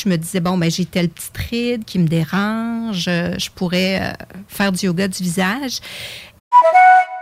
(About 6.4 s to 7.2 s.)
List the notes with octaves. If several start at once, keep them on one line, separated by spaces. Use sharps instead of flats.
B5
E5
F#5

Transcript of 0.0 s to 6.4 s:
je me disais, bon, ben j'ai telle petite ride qui me dérange. euh, je pourrais euh, faire du yoga du visage.